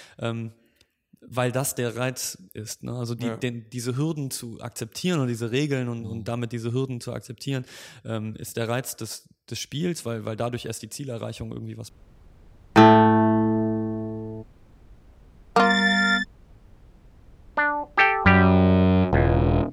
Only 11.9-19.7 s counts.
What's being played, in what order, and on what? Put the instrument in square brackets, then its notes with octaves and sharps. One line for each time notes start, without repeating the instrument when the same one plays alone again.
[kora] A2 A3
[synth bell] G3 B3 [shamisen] A#3 F4 [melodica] A#4 F5 [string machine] A6
[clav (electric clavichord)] D4
G4 A4 G5
[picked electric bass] F#2 [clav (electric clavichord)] G3 G4
[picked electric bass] E1 [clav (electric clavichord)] C#2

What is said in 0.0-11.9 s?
Ähm, weil das der Reiz ist. Ne? Also die, ja. den, diese Hürden zu akzeptieren und diese Regeln und, und damit diese Hürden zu akzeptieren, ähm, ist der Reiz des, des Spiels, weil, weil dadurch erst die Zielerreichung irgendwie was